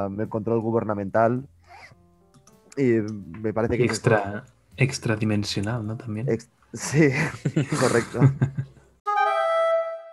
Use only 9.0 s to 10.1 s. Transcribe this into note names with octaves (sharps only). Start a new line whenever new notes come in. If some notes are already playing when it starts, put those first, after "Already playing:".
G#4
G5
E5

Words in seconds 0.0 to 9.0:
el control gubernamental, y me parece que... Extra, extradimensional, ¿no? También. sí, correcto.